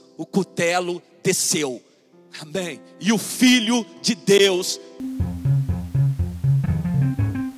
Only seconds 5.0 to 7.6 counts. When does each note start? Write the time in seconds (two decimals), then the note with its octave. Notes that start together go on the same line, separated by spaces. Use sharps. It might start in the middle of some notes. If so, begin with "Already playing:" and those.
Already playing: C4
5.19 F2
5.45 C#3
5.68 F2
5.94 C#3
6.19 F2
6.44 C#3
6.64 F3
6.68 F2 D#3
6.85 F3
6.94 C#3
7.02 C4
7.18 G#2 C#4
7.35 C4